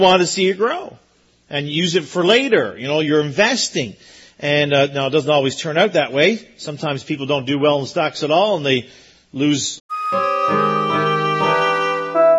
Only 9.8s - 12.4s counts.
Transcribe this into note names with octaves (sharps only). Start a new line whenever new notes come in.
D#6
C4 G4 C#5
D#3 G#3
D#3 E4
E3 D4 D#4 B4
E4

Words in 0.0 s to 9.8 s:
want to see it grow and use it for later. You know, you're investing. And uh, now it doesn't always turn out that way. Sometimes people don't do well in stocks at all and they lose